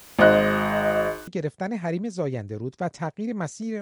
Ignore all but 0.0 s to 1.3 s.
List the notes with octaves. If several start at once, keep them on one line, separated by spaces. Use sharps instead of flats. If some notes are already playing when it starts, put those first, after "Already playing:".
G#1 C5 D#5 F#6